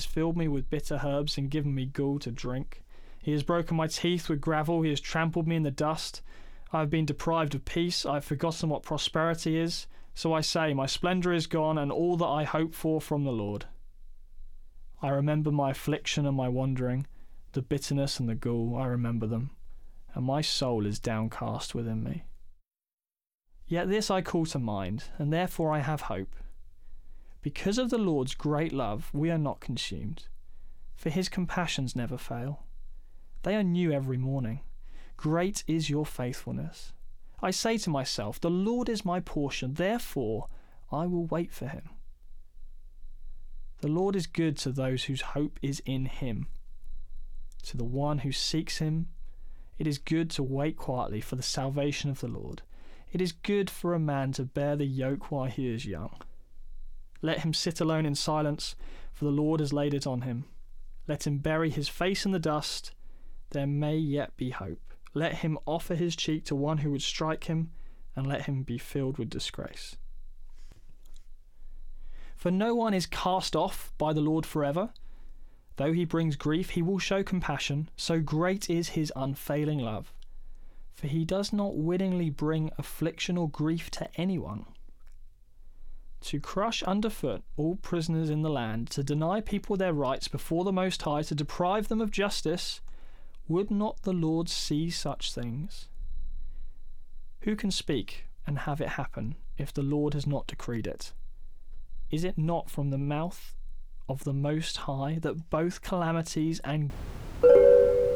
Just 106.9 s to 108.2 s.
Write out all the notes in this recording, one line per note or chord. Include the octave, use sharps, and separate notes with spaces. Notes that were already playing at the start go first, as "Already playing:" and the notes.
B4
C#5
G4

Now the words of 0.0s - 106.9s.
filled me with bitter herbs and given me gall to drink. He has broken my teeth with gravel. He has trampled me in the dust. I have been deprived of peace. I have forgotten what prosperity is. So I say, My splendour is gone, and all that I hope for from the Lord. I remember my affliction and my wandering, the bitterness and the gall, I remember them, and my soul is downcast within me. Yet this I call to mind, and therefore I have hope. Because of the Lord's great love, we are not consumed, for his compassions never fail. They are new every morning. Great is your faithfulness. I say to myself, The Lord is my portion, therefore I will wait for him. The Lord is good to those whose hope is in him. To the one who seeks him, it is good to wait quietly for the salvation of the Lord. It is good for a man to bear the yoke while he is young. Let him sit alone in silence, for the Lord has laid it on him. Let him bury his face in the dust, there may yet be hope. Let him offer his cheek to one who would strike him, and let him be filled with disgrace. For no one is cast off by the Lord forever. Though he brings grief, he will show compassion, so great is his unfailing love. For he does not willingly bring affliction or grief to anyone to crush underfoot all prisoners in the land, to deny people their rights before the Most High, to deprive them of justice, would not the Lord see such things? Who can speak and have it happen if the Lord has not decreed it? Is it not from the mouth of the Most High that both calamities and